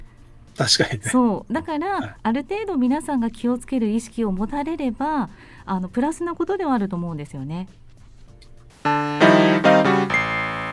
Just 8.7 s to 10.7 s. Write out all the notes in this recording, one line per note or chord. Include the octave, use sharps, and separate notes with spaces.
D3 A5
D#3 F3 G3 D#4 E4
D#3 G3 C4 D#4 D#5 F5
C#3 G3 F#4
A1 C7